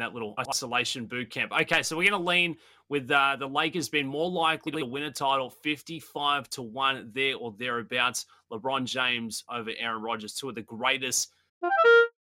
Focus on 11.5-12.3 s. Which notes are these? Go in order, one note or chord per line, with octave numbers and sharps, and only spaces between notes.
F4
G5
E5
A#4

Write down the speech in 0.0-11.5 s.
that little isolation boot camp. Okay, so we're going to lean with uh, the Lakers being more likely to win a title, 55 to 1 there or thereabouts. LeBron James over Aaron Rodgers, two of the greatest